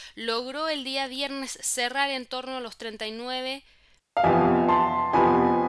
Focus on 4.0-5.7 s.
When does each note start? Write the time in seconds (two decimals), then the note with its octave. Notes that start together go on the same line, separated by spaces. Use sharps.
4.17 F5
4.24 F2 C3 F3 B3 E5 G#5
4.69 A5 C6
5.13 F2 C3 F3 B3 G#5 B5